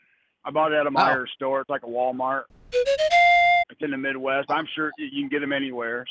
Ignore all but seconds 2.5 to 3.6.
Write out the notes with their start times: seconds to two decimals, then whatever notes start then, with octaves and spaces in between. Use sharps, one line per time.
2.73 B4
2.86 C#5
2.98 D#5
3.10 F5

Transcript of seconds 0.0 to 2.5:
I bought it at a Meijer oh. store. It's like a Walmart.